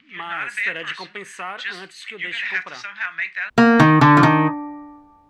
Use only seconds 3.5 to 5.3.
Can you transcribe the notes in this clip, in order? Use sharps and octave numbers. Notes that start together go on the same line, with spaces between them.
A#3
D#3
D3
F3
D#3